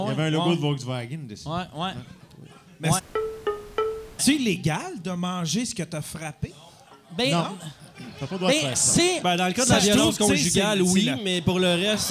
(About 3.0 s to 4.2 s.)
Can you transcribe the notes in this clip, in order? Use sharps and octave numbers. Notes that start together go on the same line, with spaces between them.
A4
G#4
A4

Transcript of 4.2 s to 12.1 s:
c'est illégal de manger ce que t'as frappé? Ben, Non. T'as pas le droit de ben, faire ça. c'est. Ben, dans le cas de la je violence conjugale, oui, mais pour le reste.